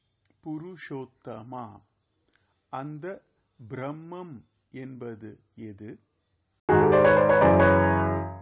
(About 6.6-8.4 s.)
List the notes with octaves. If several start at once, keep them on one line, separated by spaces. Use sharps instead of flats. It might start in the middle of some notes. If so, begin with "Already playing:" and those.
G#2 D#3 F#4 G#4
G4 A4
C5 D5
B4 C#5
C5 D5
B4 C#5
F#2 C#3 E3 C5 D5
B4 C#5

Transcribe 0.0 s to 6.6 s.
புருஷோத்தமா அந்த பிரம்மம் என்பது எது?